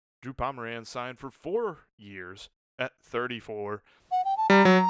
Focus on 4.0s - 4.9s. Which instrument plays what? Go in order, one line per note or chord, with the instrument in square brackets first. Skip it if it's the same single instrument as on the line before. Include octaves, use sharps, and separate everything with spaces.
[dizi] F#5
G5
A5
[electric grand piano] G3 [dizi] A#5
[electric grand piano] F#3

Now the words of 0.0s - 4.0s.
Drew Pomeranz signed for four years at thirty-four